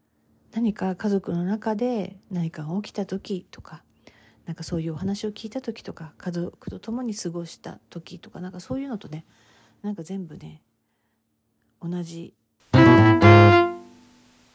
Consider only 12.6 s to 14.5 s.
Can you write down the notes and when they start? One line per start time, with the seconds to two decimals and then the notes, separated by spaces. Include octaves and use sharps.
12.74 C3 E4
12.86 B2
12.98 A2
13.21 G#2 F4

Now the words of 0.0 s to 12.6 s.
何か家族の中で何かが起きた時とか、なんかそういうお話を聞いた時とか、家族と共に過ごした時とか、なんかそういうのとね、なんか全部ね、同じ